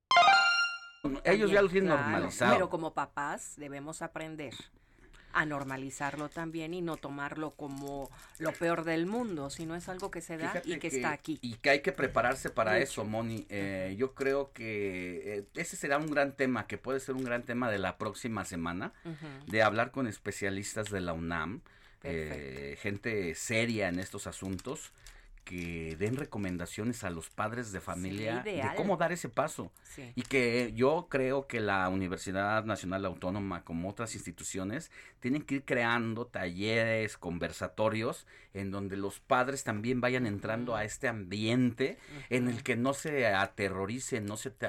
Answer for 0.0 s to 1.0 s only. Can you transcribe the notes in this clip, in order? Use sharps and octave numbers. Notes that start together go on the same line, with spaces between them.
C6
F5
D#6
G5
F6